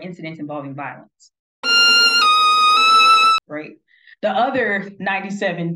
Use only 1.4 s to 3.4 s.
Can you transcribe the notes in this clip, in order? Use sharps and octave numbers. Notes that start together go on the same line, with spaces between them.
F6
D#6
E6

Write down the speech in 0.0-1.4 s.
incidents involving violence,